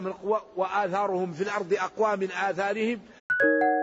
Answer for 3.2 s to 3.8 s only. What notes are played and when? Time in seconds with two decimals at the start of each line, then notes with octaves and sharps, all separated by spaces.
3.30 F#6
3.40 D#4 A#4 C#5 G#6
3.61 F#5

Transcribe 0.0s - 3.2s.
من قوة وآثارهم في الأرض أقوى من آثارهم